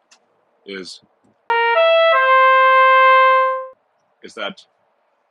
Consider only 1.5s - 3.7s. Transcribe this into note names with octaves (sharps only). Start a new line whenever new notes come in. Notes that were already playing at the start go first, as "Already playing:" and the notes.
Already playing: A#4
E5
C5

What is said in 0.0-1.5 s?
is